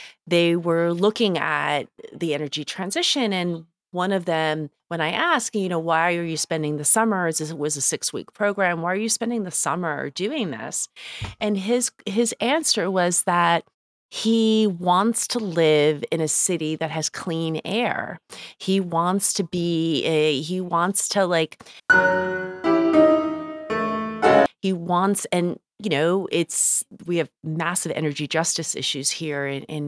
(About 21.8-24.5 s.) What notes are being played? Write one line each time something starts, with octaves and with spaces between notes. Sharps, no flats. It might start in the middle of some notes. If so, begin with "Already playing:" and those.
F#3 F#6
E4 G4
D#4
A3
C#3 G#3 F#4 A4 F#5